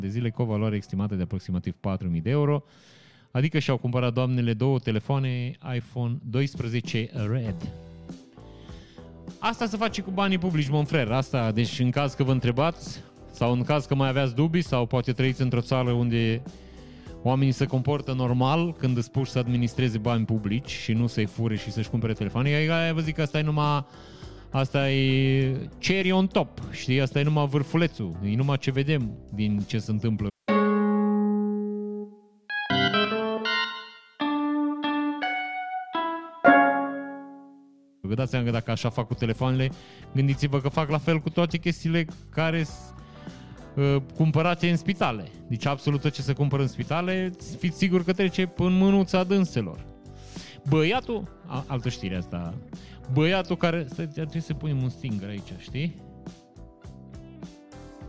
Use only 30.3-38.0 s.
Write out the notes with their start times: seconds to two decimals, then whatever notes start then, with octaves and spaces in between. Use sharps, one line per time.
30.48 G#3 C#5
32.50 G#5
32.70 G2 C3 F5 B5 F#6 G6
32.94 G#3 E5 G5 E6 G6
33.11 A3
33.45 A#5 C6 F6 F#6
34.21 D4
34.84 D4
35.23 F#5
35.95 E4
36.45 C#4 C#5 F5